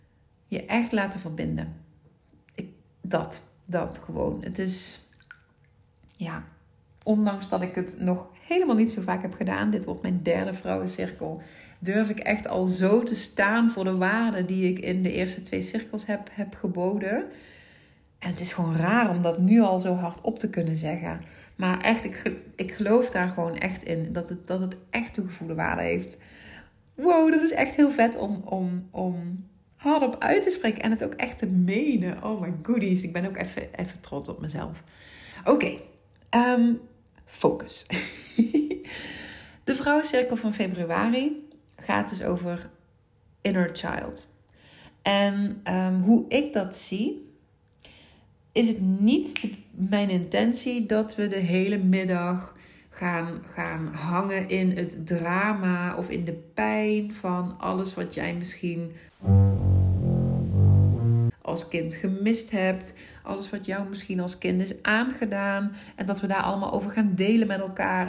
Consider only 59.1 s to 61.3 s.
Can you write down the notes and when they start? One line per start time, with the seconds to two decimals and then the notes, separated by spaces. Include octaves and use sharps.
59.23 G2
59.57 F#1
59.97 F1
60.51 G1
60.96 A#2